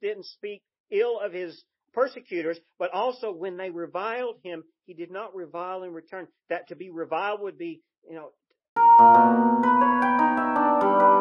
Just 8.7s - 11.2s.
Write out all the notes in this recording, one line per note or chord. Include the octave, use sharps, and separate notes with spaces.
A#4
A#2
B2
B4
C#5
G5
D#4
E5
D4
G3
B4